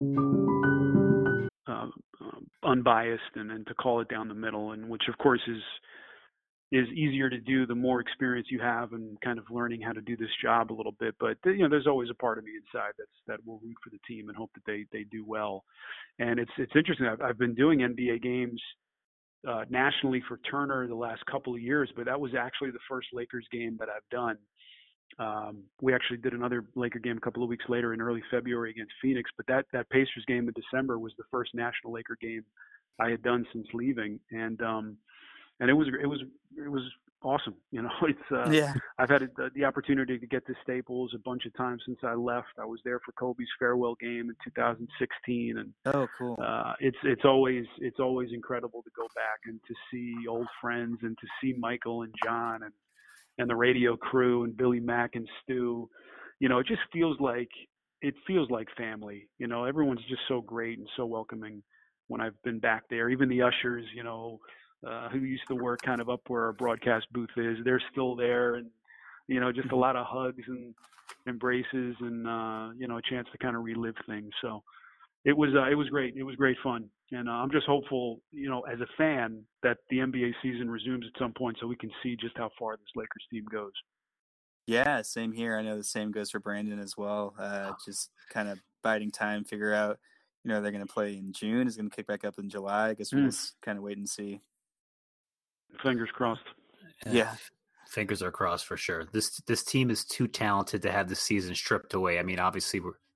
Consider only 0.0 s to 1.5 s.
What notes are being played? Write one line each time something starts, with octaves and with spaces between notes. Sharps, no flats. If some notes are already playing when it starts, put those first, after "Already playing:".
C#3
C#3 D6
G3
G3 B5
C#3 F#6
C#3
G3
G3
A#2 F#6